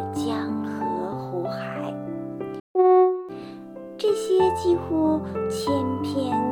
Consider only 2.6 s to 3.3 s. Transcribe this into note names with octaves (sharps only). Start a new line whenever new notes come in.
F#4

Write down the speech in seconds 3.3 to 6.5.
这些几乎千篇